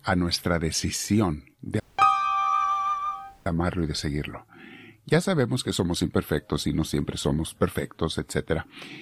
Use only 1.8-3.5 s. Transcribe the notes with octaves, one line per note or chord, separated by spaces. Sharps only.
G5 D6 D#6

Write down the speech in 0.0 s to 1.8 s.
a nuestra decisión de